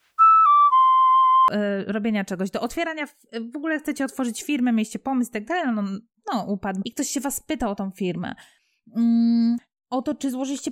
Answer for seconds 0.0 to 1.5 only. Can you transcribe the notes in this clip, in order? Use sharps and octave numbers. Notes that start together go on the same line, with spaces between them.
E6
D6
C6